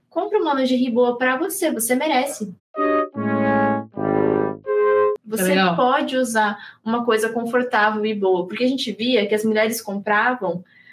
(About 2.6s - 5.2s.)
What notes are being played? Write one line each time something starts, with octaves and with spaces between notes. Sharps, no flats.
D4 F#4 G4 C#5 D#5
A2 G#3 C#4
G#1 G3
G#4 C5